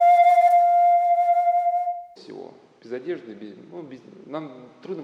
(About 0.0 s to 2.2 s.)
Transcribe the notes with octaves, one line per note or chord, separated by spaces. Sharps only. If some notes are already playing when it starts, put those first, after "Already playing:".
Already playing: F5
F5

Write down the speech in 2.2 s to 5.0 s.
всего без одежды, без, ну, без, нам трудно